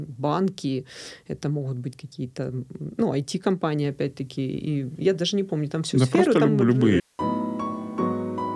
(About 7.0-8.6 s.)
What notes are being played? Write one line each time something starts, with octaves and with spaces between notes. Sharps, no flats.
A2 F#3 B3 D#4 B5
C#6
G#2 F#3 B3 D#4 C#6
B5